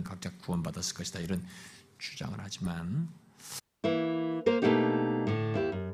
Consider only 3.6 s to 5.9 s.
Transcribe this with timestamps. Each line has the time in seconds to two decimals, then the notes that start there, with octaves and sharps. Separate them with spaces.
3.84 E3 A#3 E4
4.46 A#3 A#4 C5
4.62 B2 A3 A#3 D4 D#4 G4
5.27 A2 D3
5.54 D#2 E4 G4
5.72 F#2